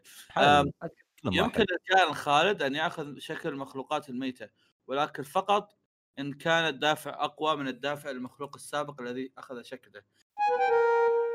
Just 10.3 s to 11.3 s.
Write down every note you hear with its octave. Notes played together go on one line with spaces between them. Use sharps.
G#5
B4
G5
A#4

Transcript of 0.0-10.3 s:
يمكن. الكائن الخالد أن يأخذ شكل المخلوقات الميتة ولكن فقط إن كان الدافع أقوى من الدافع المخلوق السابق الذي أخذ شكله.